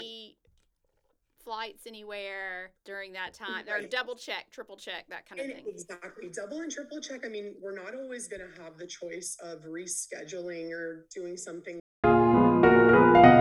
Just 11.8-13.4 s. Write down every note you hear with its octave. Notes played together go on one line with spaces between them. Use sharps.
A#2 F4 G#4
F3 G#3 B3
A#2 F#4 A#4
A#4
F3 G#3 B3 G#4 B4
F5
B2 D#5 F#5